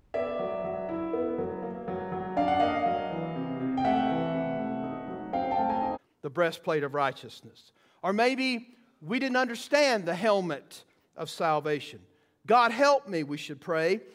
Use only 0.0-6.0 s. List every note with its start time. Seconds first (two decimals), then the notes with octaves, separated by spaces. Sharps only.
0.14 B3 D5 E5
0.39 F#3
0.64 F#3
0.89 E4
1.13 B3
1.38 F#3
1.63 A#3
1.88 F#3
2.12 F#3
2.37 D4 F5
2.48 F#5
2.60 A#3 D#5 F5
2.86 F#3
3.10 E3
3.36 C3
3.60 C3
3.77 G5
3.84 A3 E5 F#5
4.10 E3
4.34 C3
4.59 A3
4.83 D#4
5.08 F#3
5.33 C4 F5 G5
5.51 G5 A5
5.58 A3
5.70 G#5 A#5
5.82 D#4